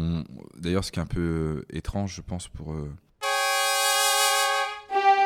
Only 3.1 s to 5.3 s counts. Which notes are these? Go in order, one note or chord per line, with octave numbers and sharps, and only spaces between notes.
G#4 C#5 G5
G4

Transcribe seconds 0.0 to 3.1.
D'ailleurs, ce qui est un peu étrange, je pense, pour